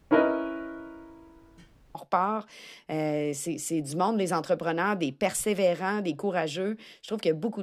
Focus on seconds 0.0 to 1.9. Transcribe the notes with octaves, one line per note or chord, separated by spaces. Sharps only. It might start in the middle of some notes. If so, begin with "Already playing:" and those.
C#4 E4 A#4 B4 D#5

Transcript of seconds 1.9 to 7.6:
repart. c'est du monde, des entrepreneurs, des persévérants, des courageux. Je trouve qu'il y a beaucoup